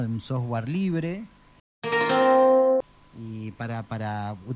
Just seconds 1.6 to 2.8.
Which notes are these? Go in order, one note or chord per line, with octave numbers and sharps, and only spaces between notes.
A#3
A#4
F4
C4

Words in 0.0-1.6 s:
De un software libre